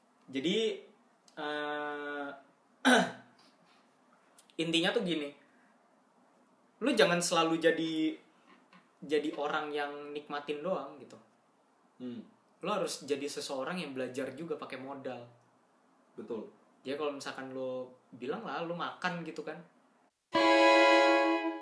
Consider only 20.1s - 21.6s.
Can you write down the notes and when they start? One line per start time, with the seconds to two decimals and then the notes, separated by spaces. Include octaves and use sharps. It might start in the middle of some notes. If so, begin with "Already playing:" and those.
20.35 E4 F4 G#4 C#5 B5